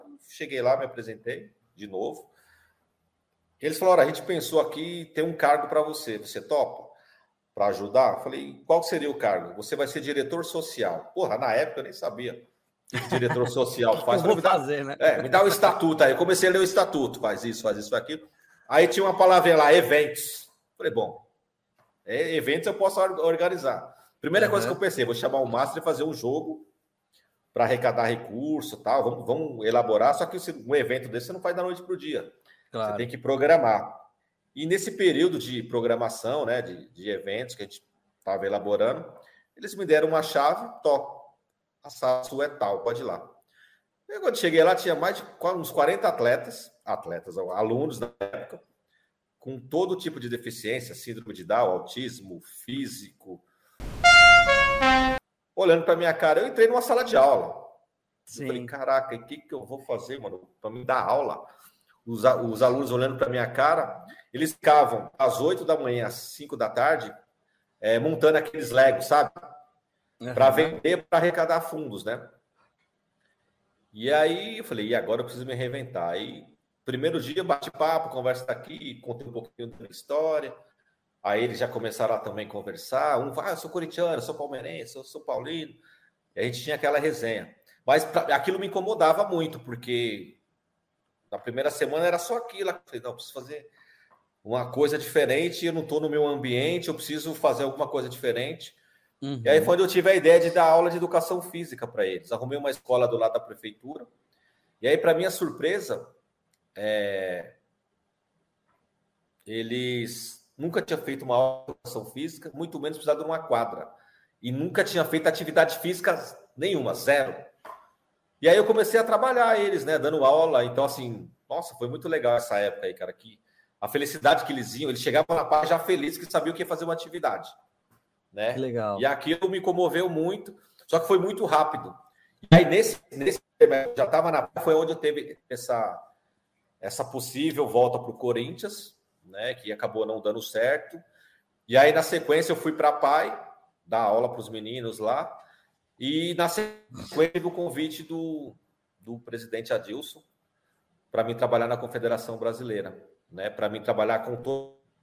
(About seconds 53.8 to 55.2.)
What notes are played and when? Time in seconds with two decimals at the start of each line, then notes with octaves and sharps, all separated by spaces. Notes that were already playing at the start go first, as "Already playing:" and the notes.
54.04 F5
54.48 C#5
54.81 C4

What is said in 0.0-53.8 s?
Aí cheguei lá, me apresentei de novo. Eles falaram, a gente pensou aqui, tem um cargo para você, você topa? Para ajudar? Falei, qual seria o cargo? Você vai ser diretor social. Porra, na época eu nem sabia. Diretor social faz. Vou me dar, fazer, né? É, me dá o estatuto aí. Eu comecei a ler o estatuto, faz isso, faz isso, faz aquilo. Aí tinha uma palavra lá, eventos. Falei, bom, é, eventos eu posso organizar. Primeira uhum. coisa que eu pensei, vou chamar o Master e fazer um jogo para arrecadar recurso tal. Vamos, vamos elaborar. Só que um evento desse você não faz da noite para o dia. Claro. Você tem que programar. E nesse período de programação, né, de, de eventos que a gente estava elaborando, eles me deram uma chave, top. A sua é tal, pode ir lá. Quando cheguei lá, tinha mais de uns 40 atletas, atletas, alunos na época, com todo tipo de deficiência, síndrome de Down, autismo, físico,